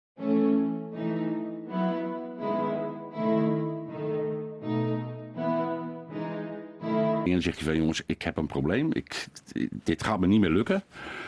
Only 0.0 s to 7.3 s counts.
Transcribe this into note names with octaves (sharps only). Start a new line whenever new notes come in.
E3 A3 C#4
E3 A3 D#4
F#3 B3 E4
D#3 G#3 B3 E4
D#3 A3 E4
D#3 A3 D#4
B2 A3 D#4
E3 B3 E4
E3 G#3 D#4
D#3 A3 E4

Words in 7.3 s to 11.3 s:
En dan zeg je van jongens, ik heb een probleem. Ik, dit gaat me niet meer lukken.